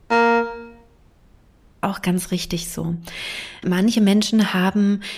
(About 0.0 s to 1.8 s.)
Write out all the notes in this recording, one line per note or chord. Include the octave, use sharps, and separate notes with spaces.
A#3